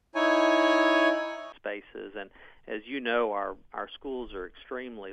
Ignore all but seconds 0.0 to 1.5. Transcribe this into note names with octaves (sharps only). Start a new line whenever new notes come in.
D#4 E4 C#5 G#5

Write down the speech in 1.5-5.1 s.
spaces, and as you know, our our schools are extremely